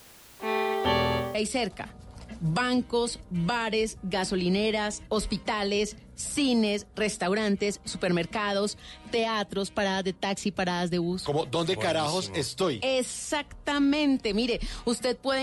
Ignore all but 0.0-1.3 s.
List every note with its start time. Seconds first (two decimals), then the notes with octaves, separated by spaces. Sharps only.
0.43 A3 G4
0.84 E1 C#5 D5 A5 G7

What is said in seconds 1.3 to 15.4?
hay cerca. Bancos, bares, gasolineras, hospitales, cines, restaurantes, supermercados, teatros, paradas de taxi, paradas de bus. Como, ¿dónde carajos estoy? Exactamente, mire, usted puede